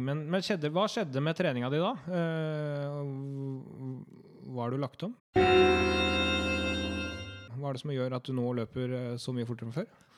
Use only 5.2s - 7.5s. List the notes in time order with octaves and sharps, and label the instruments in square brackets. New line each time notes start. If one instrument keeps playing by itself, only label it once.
[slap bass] E2 G2 [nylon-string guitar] F#4 [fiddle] C5 F6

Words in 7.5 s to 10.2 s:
Hva er det som gjør at du nå løper så mye fortere enn før?